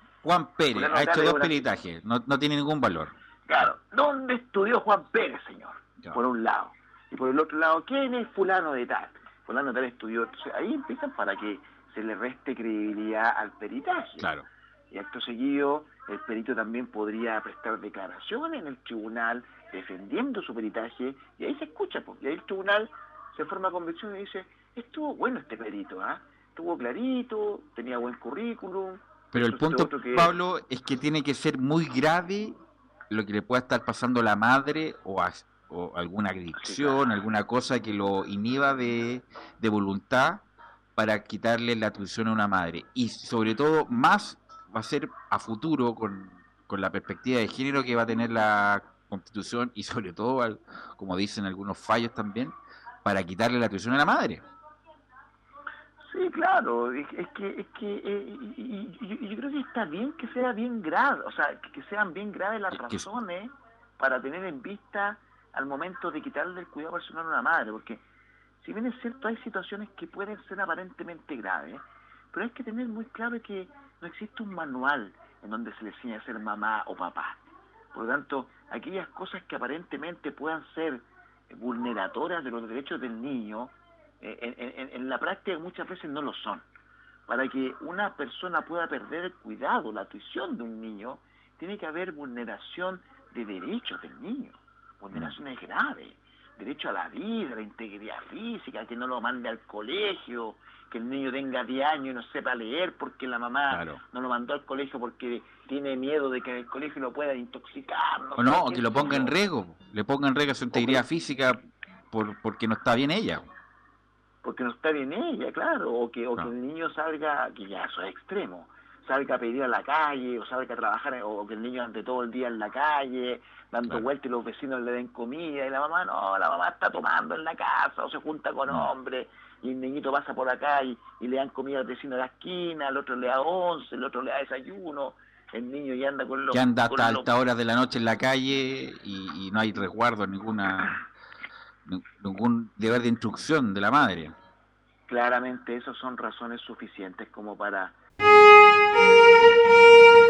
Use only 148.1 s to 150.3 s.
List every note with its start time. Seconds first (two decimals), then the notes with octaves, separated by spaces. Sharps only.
148.21 G#4
148.94 A#4
149.66 A#4